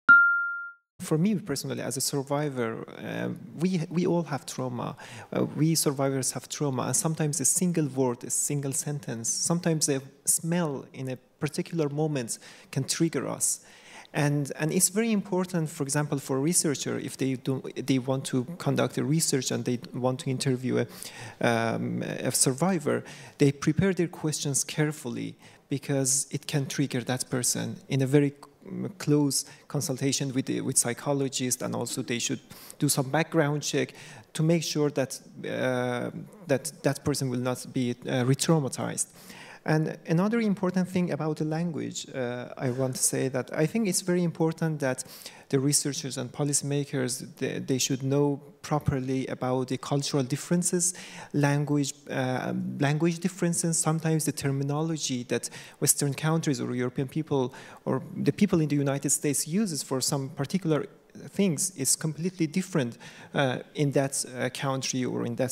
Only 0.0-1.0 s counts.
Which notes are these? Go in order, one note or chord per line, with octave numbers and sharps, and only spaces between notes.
F6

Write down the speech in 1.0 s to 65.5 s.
for me personally as a survivor uh, we we all have trauma. Uh, we survivors have trauma and sometimes a single word a single sentence sometimes a smell in a particular moment can trigger us and, and it's very important, for example, for a researcher, if they, do, they want to conduct a research and they want to interview a, um, a survivor, they prepare their questions carefully because it can trigger that person in a very close consultation with with psychologists, and also they should do some background check to make sure that uh, that that person will not be uh, re-traumatized. And another important thing about the language, uh, I want to say that I think it's very important that the researchers and policymakers, they, they should know properly about the cultural differences, language, uh, language differences, sometimes the terminology that Western countries or European people or the people in the United States uses for some particular things is completely different uh, in that uh, country or in that